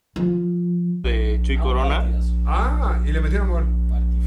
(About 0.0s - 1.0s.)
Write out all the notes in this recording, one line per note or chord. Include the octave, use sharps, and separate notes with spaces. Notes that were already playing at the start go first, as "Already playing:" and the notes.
F3